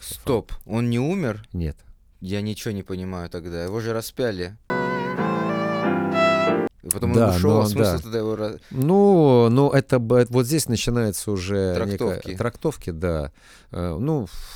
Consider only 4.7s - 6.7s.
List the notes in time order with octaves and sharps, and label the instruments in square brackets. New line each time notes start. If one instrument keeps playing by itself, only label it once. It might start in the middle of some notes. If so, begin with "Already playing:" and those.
Already playing: [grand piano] C#2 B2 F#3 [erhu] B4
[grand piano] A1 A2 E3 G3 [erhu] C5
[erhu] D5
[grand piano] G2 E3 G3 C4 F4
[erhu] E5
[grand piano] A2 F3 A#3 D4 G4